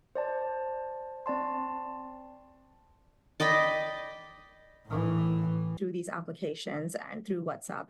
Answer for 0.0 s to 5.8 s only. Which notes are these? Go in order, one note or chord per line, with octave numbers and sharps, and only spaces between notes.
C5 D5 A5
C4 D5 A5 C6
D5 D#5 G5 B5
A2 E3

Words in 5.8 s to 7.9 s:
through these applications and through WhatsApp